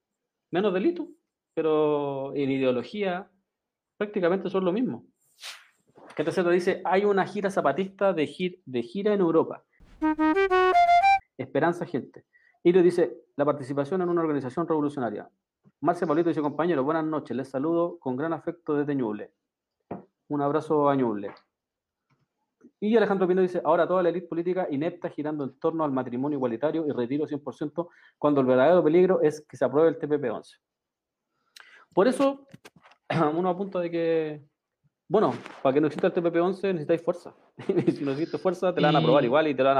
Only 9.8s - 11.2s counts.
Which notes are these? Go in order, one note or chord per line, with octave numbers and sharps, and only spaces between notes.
D#4
D#4
G4
F#4
F5
F5
G5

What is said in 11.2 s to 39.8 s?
esperanza gente. Y le dice, la participación en una organización revolucionaria. Marcia Paulito dice, compañero, buenas noches, les saludo con gran afecto desde Ñuble. Un abrazo a Ñuble. Y Alejandro Pino dice, ahora toda la élite política inepta girando en torno al matrimonio igualitario y retiro 100% cuando el verdadero peligro es que se apruebe el TPP-11. Por eso, uno apunta de que, bueno, para que no exista el TPP-11 necesitáis fuerza. si no existe fuerza, te la van a aprobar igual y te la van a